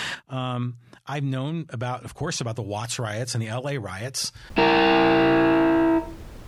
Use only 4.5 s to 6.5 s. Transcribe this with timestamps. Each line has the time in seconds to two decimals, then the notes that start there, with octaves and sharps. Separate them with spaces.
4.58 E4 A#4